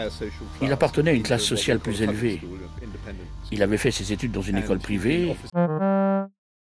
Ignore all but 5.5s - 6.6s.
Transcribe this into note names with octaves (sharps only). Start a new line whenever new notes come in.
F3
D#3
G3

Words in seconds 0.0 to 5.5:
il appartenait à une classe sociale plus élevée. Il avait fait ses études dans une école privée,